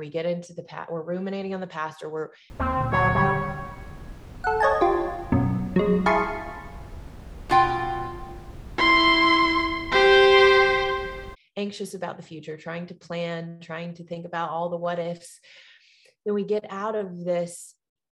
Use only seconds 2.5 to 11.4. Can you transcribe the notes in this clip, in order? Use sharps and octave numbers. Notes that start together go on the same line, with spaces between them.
D#2 A#3 C4
D2 A#2
F#3 C#5
D#1 D3 G3 C#5
A4 F#5
C#5 D#5 G#5 A5
F4 G4
F#2 B2
F#3 G#3
E4 G#4 F5 A5 C6 C#6
B2 F4 G5
E4 C6
G4 C5